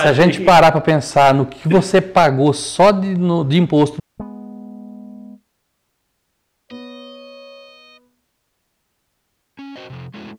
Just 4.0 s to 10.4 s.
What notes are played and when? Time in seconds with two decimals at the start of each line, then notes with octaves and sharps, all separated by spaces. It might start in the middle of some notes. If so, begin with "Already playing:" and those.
4.20 G#3 B3
6.71 B3 C#5 D#5
9.59 C#4
9.76 F#4 C5 D#5
9.90 C3 F3
10.14 G#3 A3 C#4 E4 F#4